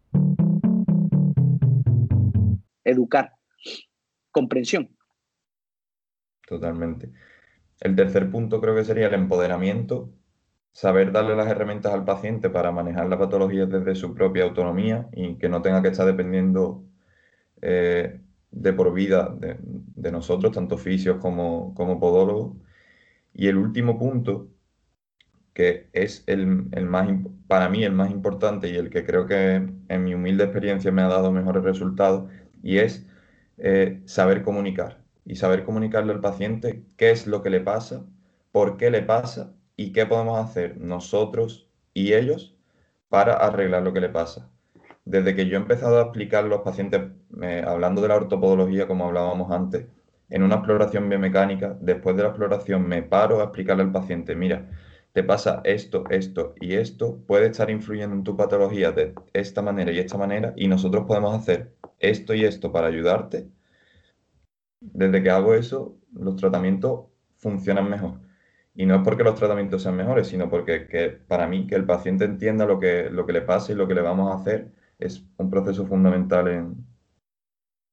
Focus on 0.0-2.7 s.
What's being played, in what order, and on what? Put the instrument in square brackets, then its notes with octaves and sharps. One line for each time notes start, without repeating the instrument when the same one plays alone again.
[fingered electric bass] D3 F#3
E3 G3
F#3 A3
E3 G3
D3 F#3
C3 E3
B2 D3
A2 C3
G2 B2
F#2 A2